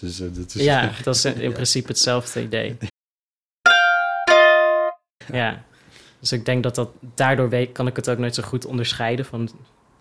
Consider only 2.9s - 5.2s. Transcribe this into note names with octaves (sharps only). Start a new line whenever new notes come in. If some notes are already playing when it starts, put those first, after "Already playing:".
F5 G5
F4 D#5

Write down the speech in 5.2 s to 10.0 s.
Ja. Dus ik denk dat dat daardoor weet, kan ik het ook nooit zo goed onderscheiden van.